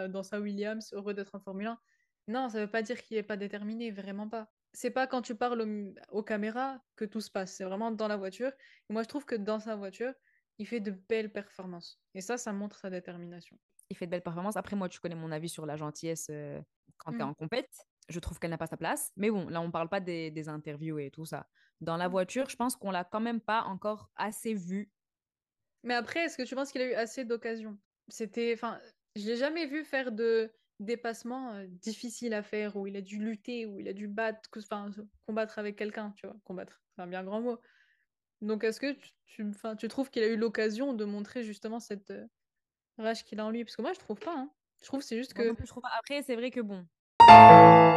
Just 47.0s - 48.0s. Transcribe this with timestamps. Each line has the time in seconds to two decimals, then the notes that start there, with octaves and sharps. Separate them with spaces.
47.20 A#5
47.28 A2 F5 A5
47.49 E3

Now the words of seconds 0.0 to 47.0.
euh, dans sa Williams, heureux d'être en Formule 1. Non, ça veut pas dire qu'il est pas déterminé, vraiment pas. c'est pas quand tu parles aux, aux caméras que tout se passe, c'est vraiment dans la voiture. Et moi, je trouve que dans sa voiture, il fait de belles performances. Et ça, ça montre sa détermination. Il fait de belles performances. Après, moi, tu connais mon avis sur la gentillesse euh, quand tu es en compète. Je trouve qu'elle n'a pas sa place. Mais bon, là, on parle pas des, des interviews et tout ça. Dans la voiture, je pense qu'on l'a quand même pas encore assez vu. Mais après, est-ce que tu penses qu'il a eu assez d'occasions? C'était, enfin, je l'ai jamais vu faire de dépassements euh, difficiles à faire, où il a dû lutter, où il a dû battre, enfin, combattre avec quelqu'un, tu vois. Combattre, c'est un bien grand mot. Donc, est-ce que tu, tu, trouves qu'il a eu l'occasion de montrer justement cette euh, rage qu'il a en lui? Parce que moi, je trouve pas, hein. Je trouve que c'est juste que plus, je trouve pas. Après, c'est vrai que bon,